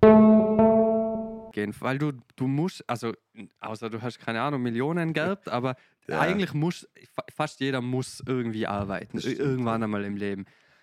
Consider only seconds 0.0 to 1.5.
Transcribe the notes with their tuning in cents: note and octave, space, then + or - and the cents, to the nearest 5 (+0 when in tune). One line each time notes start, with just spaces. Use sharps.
A3 -25
A3 +20